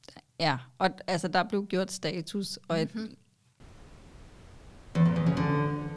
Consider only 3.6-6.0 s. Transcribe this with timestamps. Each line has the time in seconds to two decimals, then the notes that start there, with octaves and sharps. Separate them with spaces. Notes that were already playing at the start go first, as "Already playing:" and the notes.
4.95 E2
5.06 A#2
5.16 E2
5.26 C#3
5.37 D3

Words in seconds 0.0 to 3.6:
Ja, og altså, der blev gjort status, og et, Mhm.